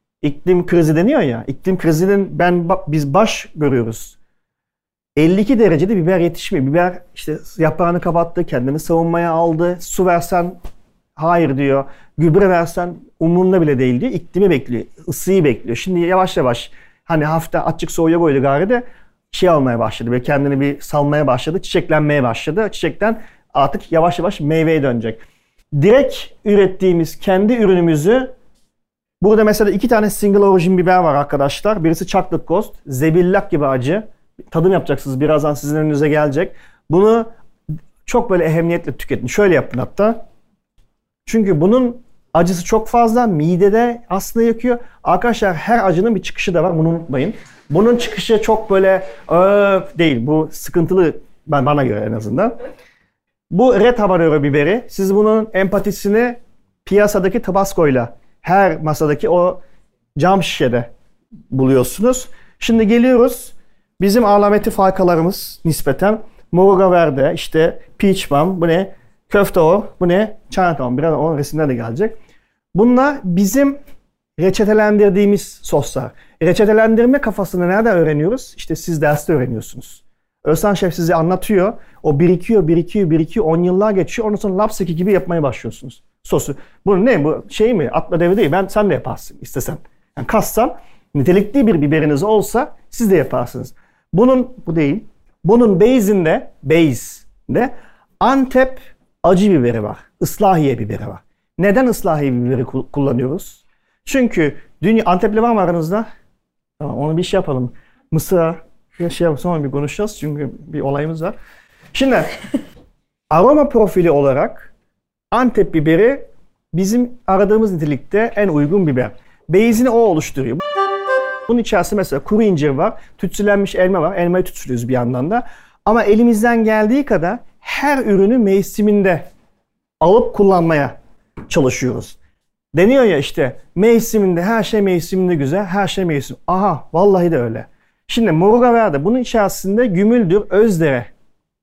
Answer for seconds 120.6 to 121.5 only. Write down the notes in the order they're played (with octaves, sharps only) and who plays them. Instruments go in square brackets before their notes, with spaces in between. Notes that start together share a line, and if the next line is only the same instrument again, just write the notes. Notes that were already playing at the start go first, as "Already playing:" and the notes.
Already playing: [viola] D5
[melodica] G4
C5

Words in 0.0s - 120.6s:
İklim krizi deniyor ya. İklim krizinin ben biz baş görüyoruz. 52 derecede biber yetişmiyor. Biber işte yaprağını kapattı, kendini savunmaya aldı. Su versen hayır diyor. Gübre versen umurunda bile değil diyor. İklimi bekliyor, ısıyı bekliyor. Şimdi yavaş yavaş hani hafta açık soğuya koydu gari de şey almaya başladı. Böyle kendini bir salmaya başladı. Çiçeklenmeye başladı. Çiçekten artık yavaş yavaş meyveye dönecek. Direkt ürettiğimiz kendi ürünümüzü Burada mesela iki tane single origin biber var arkadaşlar. Birisi chocolate ghost, zebillak gibi acı tadım yapacaksınız. Birazdan sizin önünüze gelecek. Bunu çok böyle ehemmiyetle tüketin. Şöyle yapın hatta. Çünkü bunun acısı çok fazla. Midede aslında yakıyor. Arkadaşlar her acının bir çıkışı da var. Bunu unutmayın. Bunun çıkışı çok böyle değil. Bu sıkıntılı ben bana göre en azından. Bu red habanero biberi. Siz bunun empatisini piyasadaki tabasco ile her masadaki o cam şişede buluyorsunuz. Şimdi geliyoruz Bizim alameti falkalarımız nispeten Moruga Verde, işte Peach Bomb, bu ne? Köfte o, bu ne? Chinatown, biraz onun resimler de gelecek. Bunlar bizim reçetelendirdiğimiz soslar. Reçetelendirme kafasını nereden öğreniyoruz? İşte siz derste öğreniyorsunuz. Özcan Şef size anlatıyor. O birikiyor, birikiyor, birikiyor. 10 yıllar geçiyor. Ondan sonra lapseki gibi yapmaya başlıyorsunuz. Sosu. Bu ne? Bu şey mi? Atla devre değil. Ben sen de yaparsın istesen. Yani kassan nitelikli bir biberiniz olsa siz de yaparsınız. Bunun bu değil. Bunun base'inde base'inde Antep acı biberi var. Islahiye biberi var. Neden ıslahiye biberi kullanıyoruz? Çünkü dünya Antepli var mı aranızda? Tamam, onu bir şey yapalım. Mısır'a şey sonra bir konuşacağız çünkü bir olayımız var. Şimdi aroma profili olarak Antep biberi bizim aradığımız nitelikte en uygun biber. Beyzini o oluşturuyor.